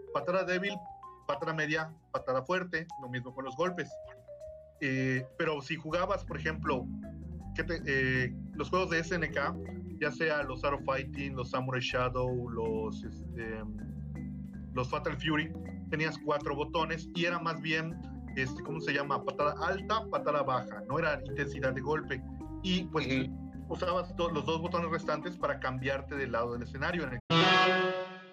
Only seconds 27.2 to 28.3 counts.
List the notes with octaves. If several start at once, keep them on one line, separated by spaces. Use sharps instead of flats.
E3
F#3